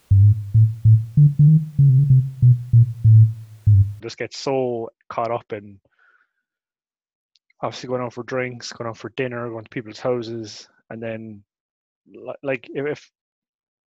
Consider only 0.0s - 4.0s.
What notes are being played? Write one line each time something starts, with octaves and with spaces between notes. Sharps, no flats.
G2
G#2
A2
A2
D3
D3
D#3
C#3
C3
C#3
C3
B2
A#2
A2
G#2
G2